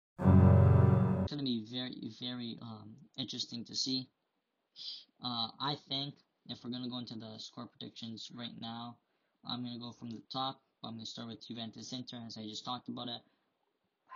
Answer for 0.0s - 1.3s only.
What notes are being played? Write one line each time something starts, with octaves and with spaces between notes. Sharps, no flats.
F#2 A#2 C#3 G3